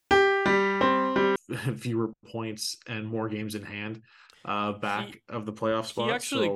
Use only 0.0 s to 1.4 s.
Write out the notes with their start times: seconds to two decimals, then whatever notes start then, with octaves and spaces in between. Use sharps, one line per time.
0.11 G4
0.46 G3
0.81 C4
1.16 G3